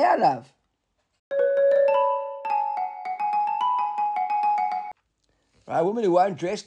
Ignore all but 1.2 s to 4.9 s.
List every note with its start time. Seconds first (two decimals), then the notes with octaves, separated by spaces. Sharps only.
1.31 C#5
1.39 B4
1.57 C#5
1.71 D5
1.76 C#5
1.88 A5
1.94 B5
2.45 A5
2.50 G#5
2.77 F#5
3.05 F#5
3.20 G#5
3.33 G#5
3.47 A5
3.61 B5
3.79 G#5
3.98 G#5
4.16 F#5
4.30 G#5
4.43 G#5
4.58 F#5
4.72 F#5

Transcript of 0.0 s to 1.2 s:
alav.